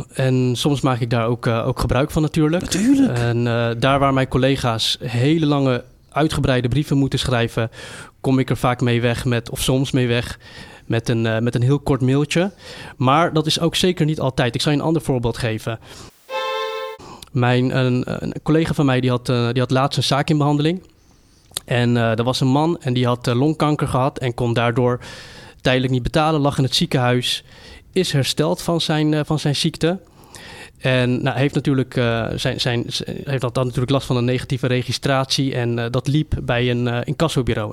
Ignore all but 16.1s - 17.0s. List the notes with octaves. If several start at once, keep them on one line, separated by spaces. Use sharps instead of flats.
A4 C5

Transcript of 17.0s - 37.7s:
Mijn, een, een collega van mij die had, die had laatst een zaak in behandeling... En uh, er was een man en die had uh, longkanker gehad en kon daardoor tijdelijk niet betalen, lag in het ziekenhuis, is hersteld van zijn, uh, van zijn ziekte. En nou, heeft natuurlijk zijn, zijn, heeft dan natuurlijk last van een negatieve registratie. En dat liep bij een incassobureau.